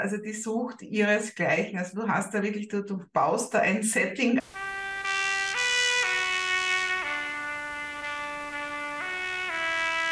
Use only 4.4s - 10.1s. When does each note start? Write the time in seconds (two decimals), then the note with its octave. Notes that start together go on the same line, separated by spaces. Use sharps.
4.55 G4
5.04 G4
5.55 B4
6.04 F#4
7.03 D4
8.02 D4
8.51 D4
9.01 F#4
9.50 E4